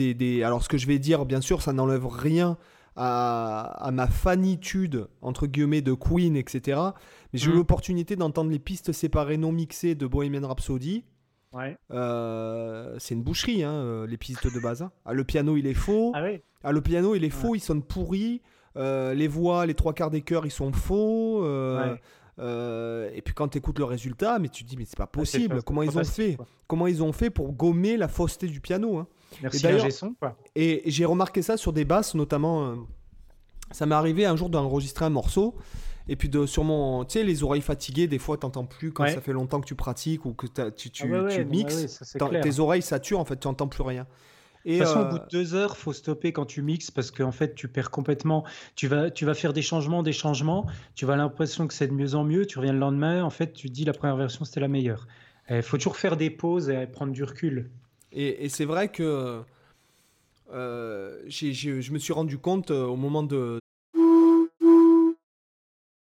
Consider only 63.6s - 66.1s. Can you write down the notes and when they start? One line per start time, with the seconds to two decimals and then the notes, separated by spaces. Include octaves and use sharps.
63.95 E4
64.62 E4